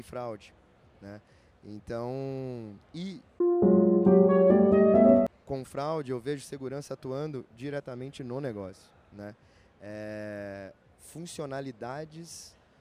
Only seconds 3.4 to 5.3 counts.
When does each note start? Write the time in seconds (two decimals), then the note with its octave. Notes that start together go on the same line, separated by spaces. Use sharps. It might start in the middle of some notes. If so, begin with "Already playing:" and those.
Already playing: F4
3.62 F#3 G#3
4.06 F#3 G#3 G4
4.29 C#5
4.50 G3 A3 D5
4.72 G3 A3 D#5
4.94 A3 B3 E5
5.04 B3 C#4